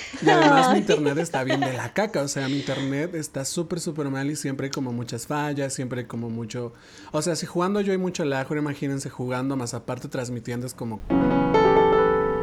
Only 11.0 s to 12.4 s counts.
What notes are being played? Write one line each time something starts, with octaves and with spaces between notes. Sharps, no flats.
E2 C#3 F#3 C#4
B3
C#4
A4
G4
A4
A4
B4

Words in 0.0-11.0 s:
y además mi internet está bien de la caca, o sea, mi internet está súper, súper mal y siempre hay como muchas fallas, siempre hay como mucho... O sea, si jugando yo hay mucho lag, imagínense jugando, más aparte transmitiendo es como